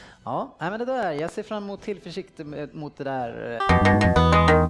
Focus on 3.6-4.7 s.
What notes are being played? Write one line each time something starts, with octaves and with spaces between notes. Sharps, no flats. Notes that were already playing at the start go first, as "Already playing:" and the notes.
Already playing: G4
F2 B2
G2 B2
G#2
F2 B2
E2 B3
G#3
D#3